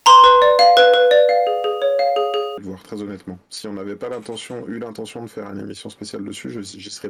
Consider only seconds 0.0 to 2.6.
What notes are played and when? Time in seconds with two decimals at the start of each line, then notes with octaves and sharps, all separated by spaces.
0.06 B4 A#5 C6
0.24 B4
0.42 D5
0.59 F5
0.77 B4
0.94 B4
1.11 D5
1.29 F5
1.47 G#4
1.64 G#4
1.82 C#5
1.99 F5
2.16 G#4
2.34 G#4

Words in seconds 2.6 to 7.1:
le voir très honnêtement. Si on n'avait pas eu l'intention de faire une émission spéciale dessus je j'y serais